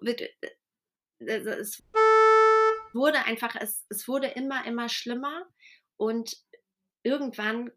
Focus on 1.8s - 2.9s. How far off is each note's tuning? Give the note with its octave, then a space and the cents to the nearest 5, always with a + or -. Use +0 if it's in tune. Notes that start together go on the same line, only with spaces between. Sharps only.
A4 +0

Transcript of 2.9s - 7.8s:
wurde einfach, es, es wurde immer, immer schlimmer. Und irgendwann